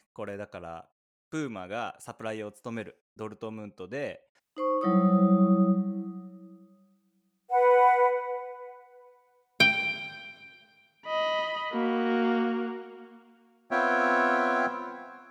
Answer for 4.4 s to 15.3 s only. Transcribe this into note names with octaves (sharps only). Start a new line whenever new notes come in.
D#4 C5 C#6
F#3 G3 E4 C#5 D#6
B4 F#5
G5
D#5 B5
A#3 F#4
B3 C4 F4 C#5 E5 G5